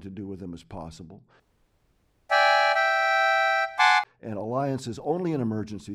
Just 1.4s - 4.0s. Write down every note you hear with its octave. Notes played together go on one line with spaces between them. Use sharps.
D5 E5 G5 G#5
E5 G5
F#5 G#5 A5 C6 D6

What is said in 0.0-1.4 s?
to do with them as possible,